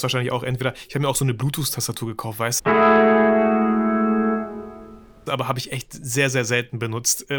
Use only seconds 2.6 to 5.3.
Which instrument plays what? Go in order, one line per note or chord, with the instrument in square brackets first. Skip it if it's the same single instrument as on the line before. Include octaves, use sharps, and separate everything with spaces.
[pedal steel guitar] G#3 A3 E4 F#4 G#4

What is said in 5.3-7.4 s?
du, aber habe ich echt sehr, sehr selten benutzt, äh,